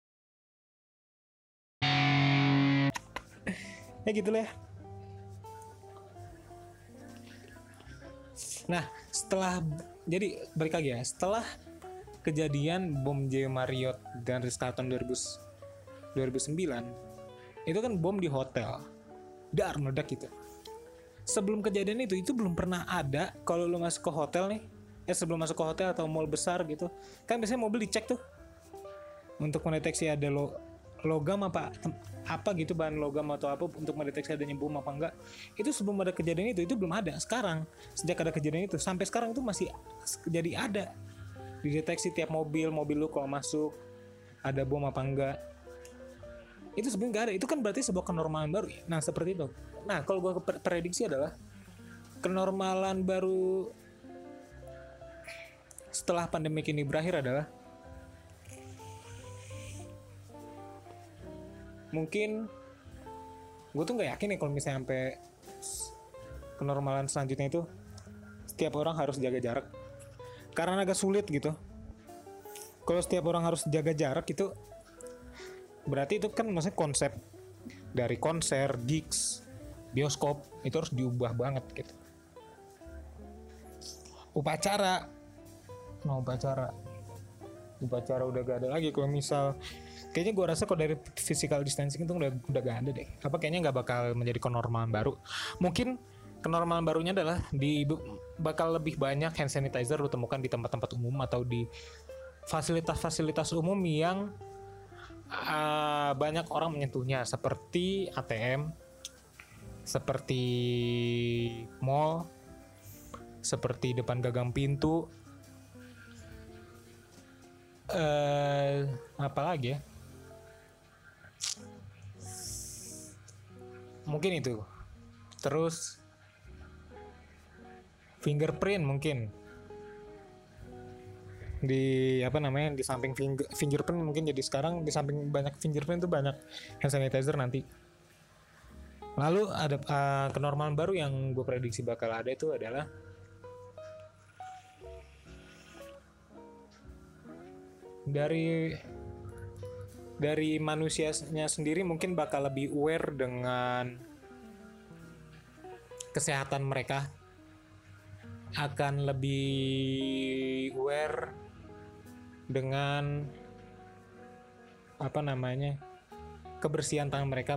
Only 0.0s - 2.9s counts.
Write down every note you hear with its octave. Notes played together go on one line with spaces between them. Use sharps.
C#3 F#5